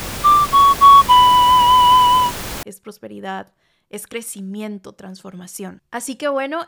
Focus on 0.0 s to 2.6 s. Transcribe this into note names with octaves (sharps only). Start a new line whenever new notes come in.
D6
C#6
C#6
B5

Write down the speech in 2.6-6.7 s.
es prosperidad, es crecimiento, transformación. Así que bueno,